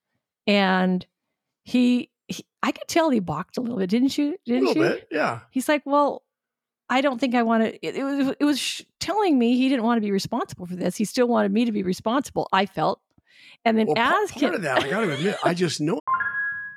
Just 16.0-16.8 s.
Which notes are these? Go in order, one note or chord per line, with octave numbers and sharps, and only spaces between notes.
C6
F6
G#6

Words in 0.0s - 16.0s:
And he, he I could tell he balked a little bit, didn't you? Didn't little you? bit, yeah. He's like, well, I don't think I want to. It, it was it was sh- telling me he didn't want to be responsible for this. He still wanted me to be responsible. I felt, and then Well, as part, Ken- of that, I got to admit, I just know